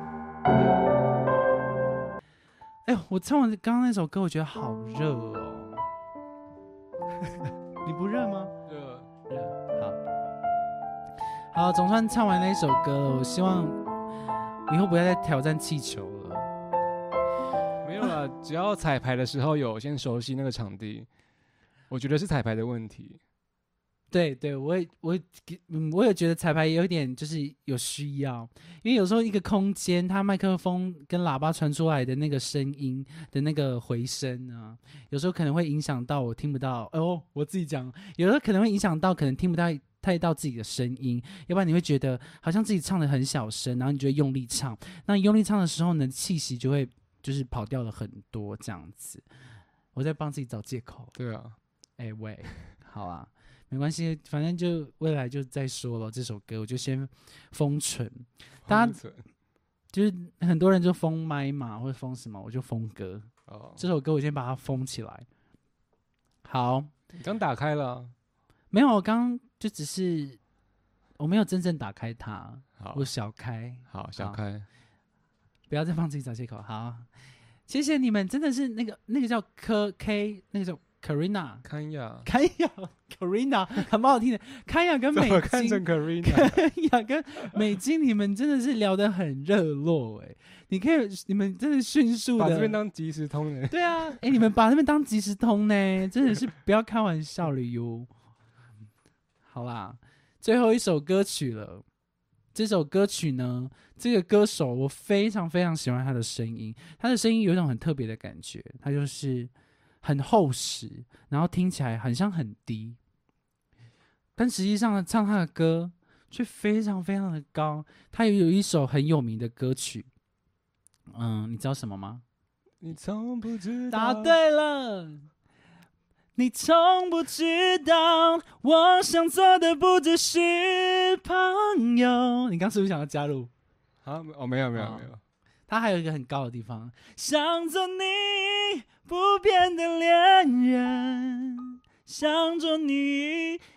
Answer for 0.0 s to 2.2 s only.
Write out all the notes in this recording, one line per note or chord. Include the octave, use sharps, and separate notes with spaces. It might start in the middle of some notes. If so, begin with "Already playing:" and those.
Already playing: D#2
D2 C3 F#3 A3 F#5
D5
C5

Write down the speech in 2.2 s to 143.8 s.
哎呦，我唱完刚刚那首歌，我觉得好热哦。你不热吗？热，热。好。好，总算唱完那一首歌了，我希望以后不要再挑战气球了。没有啦，只要彩排的时候有先熟悉那个场地，我觉得是彩排的问题。对对，我也我也嗯，我也觉得彩排有点就是有需要，因为有时候一个空间，它麦克风跟喇叭传出来的那个声音的那个回声啊，有时候可能会影响到我听不到。哦，我自己讲，有时候可能会影响到，可能听不到太到自己的声音，要不然你会觉得好像自己唱的很小声，然后你就会用力唱，那用力唱的时候呢，气息就会就是跑掉了很多这样子。我在帮自己找借口。对啊，哎、喂，好啊，没关系，反正就未来就再说了。这首歌我就先封存，大家就是很多人就封麦嘛，或者封什么，我就封歌。哦，这首歌我先把它封起来。好，你刚打开了啊，没有，我刚刚就只是我没有真正打开它，好我小开，好小好开，不要再帮自己找借口。好，谢谢你们，真的是那个那个叫科 K，那个叫 Karina。看呀，凯亚 Karina 很不好听的，凯亚跟美怎么看金成 Karina？跟美金，你们真的是聊得很热络哎！你可以，你们真的迅速的把这边，当即时通呢。对啊，哎，你们把他们当即时通呢，真的是不要开玩笑了哟。好啦，最后一首歌曲了。这首歌曲呢，这个歌手我非常非常喜欢他的声音，他的声音有一种很特别的感觉，他就是很厚实，然后听起来很像很低，但实际上唱他的歌却非常非常的高。他也有一首很有名的歌曲，嗯，你知道什么吗？你从不知道答，对了。你从不知道，我想做的不只是朋友。你刚是不是想要加入？啊，哦，没有没有哦没有，它还有一个很高的地方，想做你不变的恋人，想做你